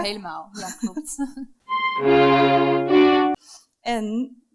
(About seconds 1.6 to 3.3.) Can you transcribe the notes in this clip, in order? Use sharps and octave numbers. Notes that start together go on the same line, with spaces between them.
C6
C#3 F4
D4 F#4 D5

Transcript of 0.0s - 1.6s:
helemaal. Ja, klopt.